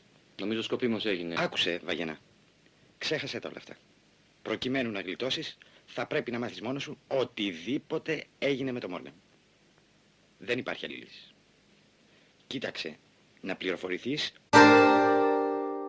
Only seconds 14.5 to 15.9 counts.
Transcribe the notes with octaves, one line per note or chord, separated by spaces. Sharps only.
D4 G4 A#4 C5 D5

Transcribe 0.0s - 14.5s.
Νομίζω σκοπίμως έγινε. Άκουσε, Βαγενά. Ξέχασε τα όλα αυτά. Προκειμένου να γλιτώσεις, θα πρέπει να μάθεις μόνος σου οτιδήποτε έγινε με το Μόρνεμ. Δεν υπάρχει άλλη λύση. Κοίταξε, να πληροφορηθείς